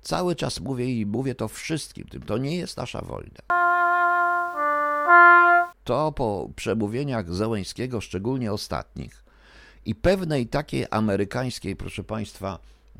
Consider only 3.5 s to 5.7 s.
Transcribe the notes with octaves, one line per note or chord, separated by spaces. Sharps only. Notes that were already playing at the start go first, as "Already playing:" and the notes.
Already playing: F4
D4
F4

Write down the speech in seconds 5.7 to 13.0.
To po przemówieniach Zełęńskiego, szczególnie ostatnich, i pewnej takiej amerykańskiej, proszę Państwa,